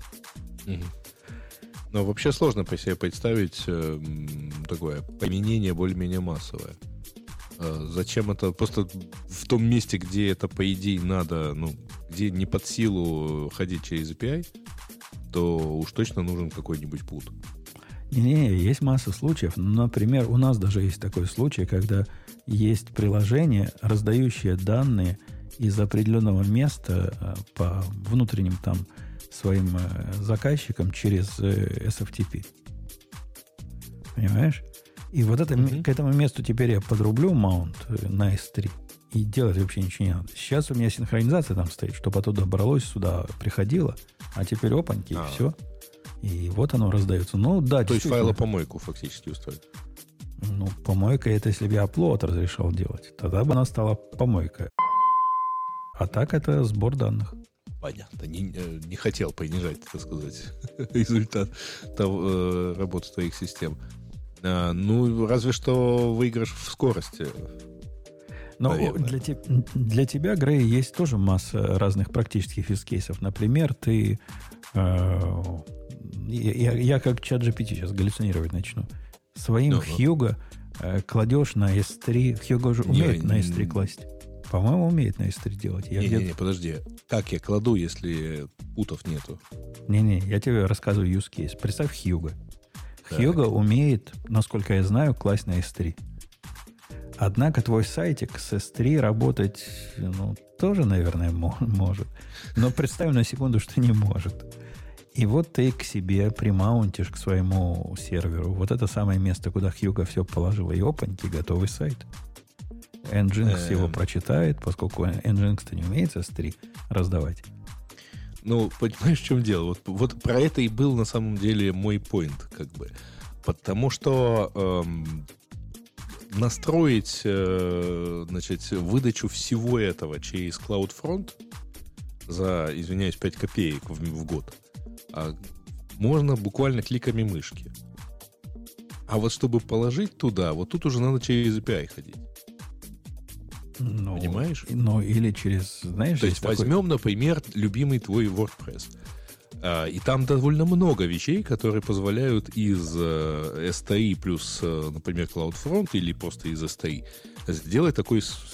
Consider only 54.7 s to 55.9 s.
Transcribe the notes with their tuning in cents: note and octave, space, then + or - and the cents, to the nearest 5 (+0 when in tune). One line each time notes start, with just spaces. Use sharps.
C6 -30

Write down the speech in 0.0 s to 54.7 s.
Но вообще сложно по себе представить э, такое применение более-менее массовое. Э, зачем это? Просто в том месте, где это, по идее, надо, ну, где не под силу ходить через API, то уж точно нужен какой-нибудь пут. Не, есть масса случаев. Например, у нас даже есть такой случай, когда есть приложение, раздающее данные из определенного места э, по внутренним там своим э, заказчикам через э, SFTP. Понимаешь? И вот это, mm-hmm. к этому месту теперь я подрублю маунт на S3. И делать вообще ничего не надо. Сейчас у меня синхронизация там стоит, чтобы оттуда бралось, сюда приходило. А теперь опаньки, а. и все. И вот оно раздается. Ну, да, То есть файлопомойку фактически устроить. Ну, помойка это если бы я оплот разрешал делать. Тогда бы она стала помойкой.